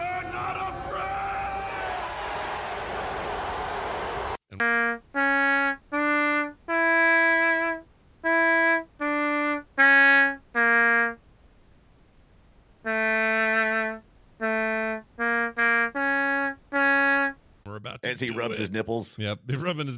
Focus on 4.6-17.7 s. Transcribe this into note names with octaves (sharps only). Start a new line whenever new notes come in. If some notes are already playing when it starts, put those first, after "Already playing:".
Already playing: A#3
C#4
D4
E4
E4
D4
C#4
A#3
A3
A3
A#3
A#3
C#4
C#4